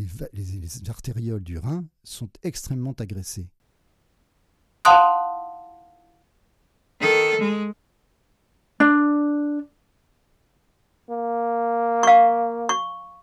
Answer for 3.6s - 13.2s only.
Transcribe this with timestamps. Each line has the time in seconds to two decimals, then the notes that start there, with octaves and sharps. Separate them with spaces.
4.85 F5 F#5 A5 C6 D#6 F#6
7.00 D#3 A4
7.40 G#3
8.80 D4
11.10 A#3
12.03 F5 C#6
12.69 C#6